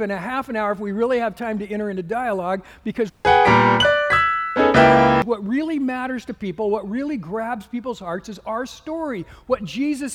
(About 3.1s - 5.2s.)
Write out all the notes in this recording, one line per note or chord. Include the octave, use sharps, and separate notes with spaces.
G#4 B4 F#5 G5
A#2 G3 B3 A#5 B6 D7
D5 F#6 F#7
E6 G#6 B6
B3 C#4 D#4 G#4 A4
C#2 A#3 E4 B4 E5 G5